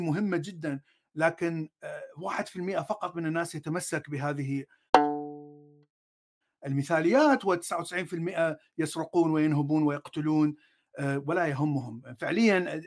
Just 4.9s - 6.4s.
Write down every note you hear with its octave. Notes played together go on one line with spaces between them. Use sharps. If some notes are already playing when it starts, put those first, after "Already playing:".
D3